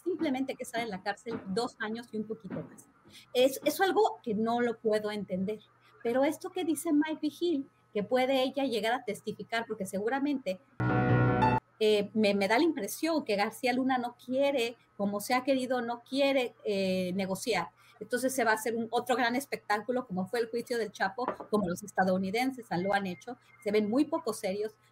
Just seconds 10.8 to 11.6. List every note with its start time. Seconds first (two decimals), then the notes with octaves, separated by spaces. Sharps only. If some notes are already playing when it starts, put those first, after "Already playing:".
Already playing: B1
10.89 B2
11.09 B1
11.28 B2
11.42 A5